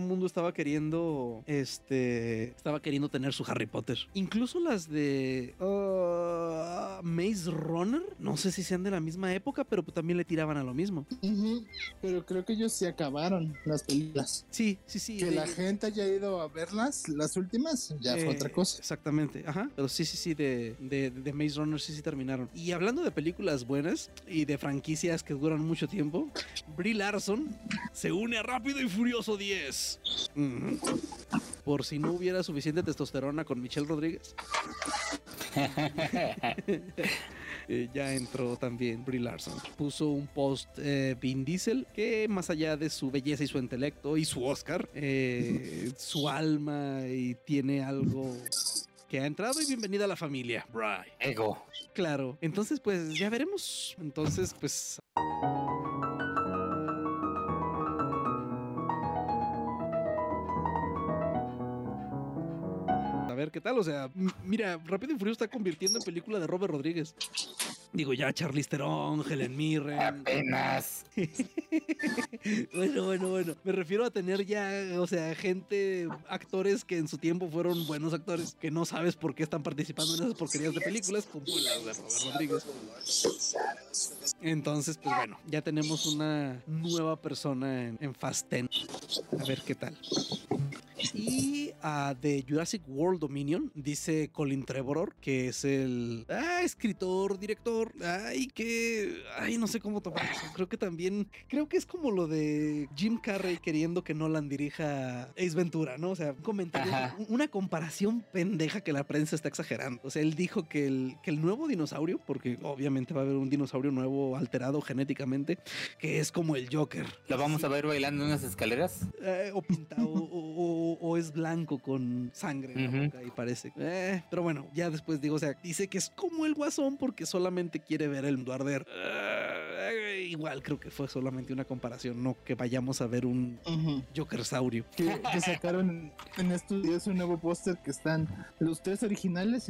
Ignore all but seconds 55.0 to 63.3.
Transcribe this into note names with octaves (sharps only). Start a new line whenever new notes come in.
D#2 A#5
G#5
C#3 F#5
G#5
D#2 B5
C#6
C#3
E6
F#1 F#6
E6
F#2
D#6
D#3 E6
E6
D#3
C#6
E1 D#6
D#6
E2 C#6
B5
D#2 C#6
D#6
E6
C#3 E6
C#6
B2 D#6
B2
E3 C#6
A#5
E2 G#5
F#5
A#2 G#5
G#5
A#2 G#5
B5
E3 E5
E5
E2 D#5
B5
E1 B5
B5
E2
A#5
A#5
F#1 B5
C#6
E2 D#5
E5
B2 F#5
B2
C#2
C#3
E3
F#2
C#2 F#5
G#5
C#3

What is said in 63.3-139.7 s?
a ver qué tal. O sea, mira, Rápido y Furioso está convirtiendo en película de Robert Rodríguez. Digo, ya Charlize Theron, Helen Mirren. Apenas. bueno, bueno, bueno. Me refiero a tener ya, o sea, gente, actores que en su tiempo fueron buenos actores, que no sabes por qué están participando en esas porquerías de películas, como la de Robert Rodríguez. Entonces, pues bueno, ya tenemos una nueva persona en, en Fast 10. A ver qué tal. Y uh, de Jurassic World Dominion, dice Colin Trevoror, que es el ah, escritor, director, ay, que, ay, no sé cómo tomar eso. Creo que también, creo que es como lo de Jim Carrey queriendo que Nolan dirija Ace Ventura, ¿no? O sea, un comentario, una comparación pendeja que la prensa está exagerando. O sea, él dijo que el, que el nuevo dinosaurio, porque obviamente va a haber un dinosaurio nuevo alterado genéticamente, que es como el Joker. ¿Lo vamos a ver bailando en unas escaleras? Eh, o pintado, o, o, es blanco con sangre en la boca y parece. Eh, pero bueno, ya después digo, o sea, dice que es como el guasón porque solamente quiere ver el mundo arder. Eh, igual creo que fue solamente una comparación, no que vayamos a ver un Jokersaurio. Que, que sacaron en estos un nuevo póster que están los tres originales